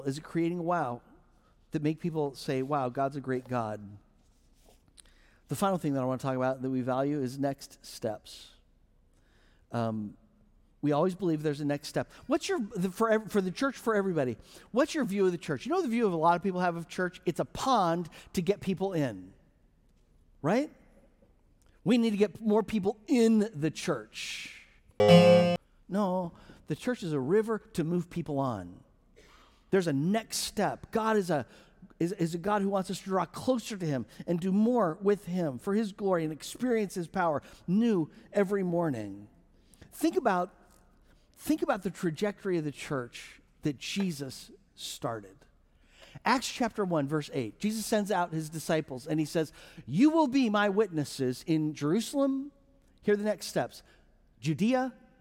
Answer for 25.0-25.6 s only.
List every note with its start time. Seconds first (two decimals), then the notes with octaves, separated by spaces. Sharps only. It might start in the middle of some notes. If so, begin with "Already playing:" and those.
Already playing: G#2
25.09 F3